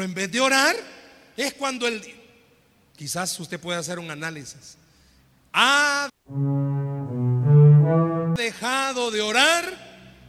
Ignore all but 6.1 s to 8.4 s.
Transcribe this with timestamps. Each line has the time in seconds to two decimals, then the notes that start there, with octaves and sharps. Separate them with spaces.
6.30 C#3
7.07 B2
7.46 D3
7.85 E3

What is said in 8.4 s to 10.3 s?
dejado de orar